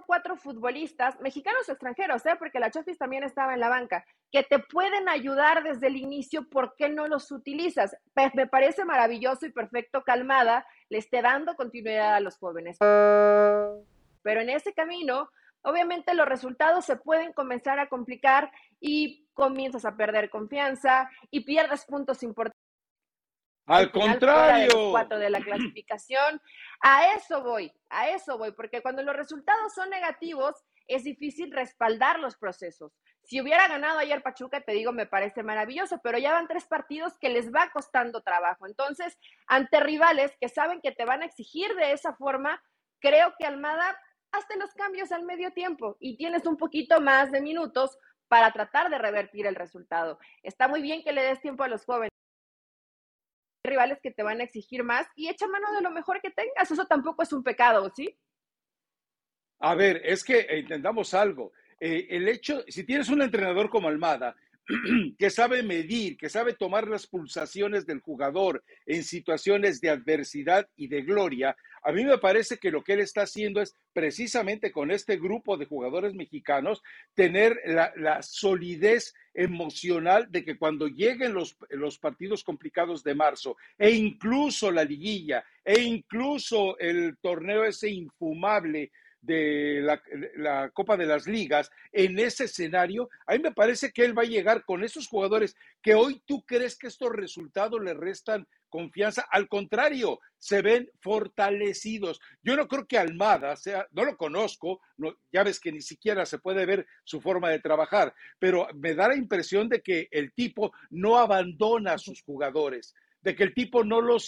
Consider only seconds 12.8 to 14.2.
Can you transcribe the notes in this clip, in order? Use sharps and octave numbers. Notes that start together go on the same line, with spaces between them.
G#3